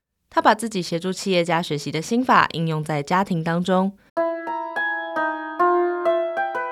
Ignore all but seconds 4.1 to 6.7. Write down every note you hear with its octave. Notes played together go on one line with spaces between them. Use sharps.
E4
A#5
G#5
D#4
F4
E5
G5
B4